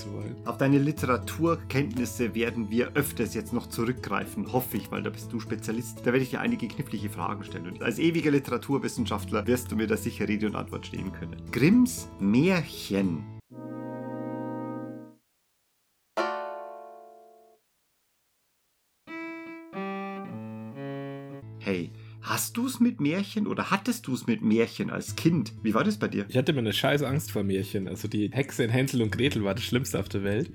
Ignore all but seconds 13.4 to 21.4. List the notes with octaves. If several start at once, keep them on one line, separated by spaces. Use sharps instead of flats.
B2 A#3 C4 D#4
A3 F4 F#4 D5
E4
G3
A2
C#3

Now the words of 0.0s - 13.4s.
zu wollen. Auf deine Literaturkenntnisse werden wir öfters jetzt noch zurückgreifen, hoffe ich, weil da bist du Spezialist. Da werde ich dir einige knifflige Fragen stellen. Und als ewiger Literaturwissenschaftler wirst du mir da sicher Rede und Antwort stehen können. Grimms Märchen.